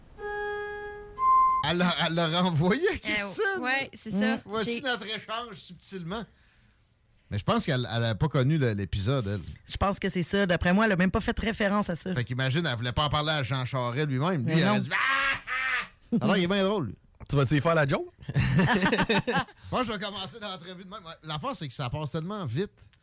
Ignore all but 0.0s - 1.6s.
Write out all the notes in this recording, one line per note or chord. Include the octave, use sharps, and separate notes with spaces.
G#4
C6